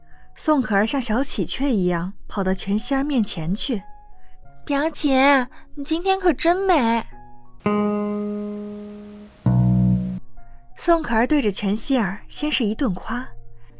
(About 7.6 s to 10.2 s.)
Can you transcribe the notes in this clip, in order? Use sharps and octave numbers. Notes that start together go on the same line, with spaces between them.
G#3
B1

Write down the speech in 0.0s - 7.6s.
宋可儿像小喜鹊一样跑到全希儿面前去：“表姐，你今天可真美。”